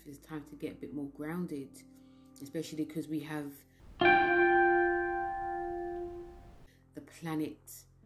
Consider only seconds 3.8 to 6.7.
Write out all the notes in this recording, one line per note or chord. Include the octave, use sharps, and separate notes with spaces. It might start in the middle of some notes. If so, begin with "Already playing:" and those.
F4 G5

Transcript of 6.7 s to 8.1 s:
the planet,